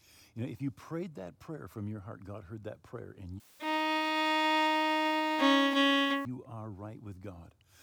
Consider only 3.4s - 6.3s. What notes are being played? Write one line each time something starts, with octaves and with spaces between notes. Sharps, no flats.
D#4
C#4
C#4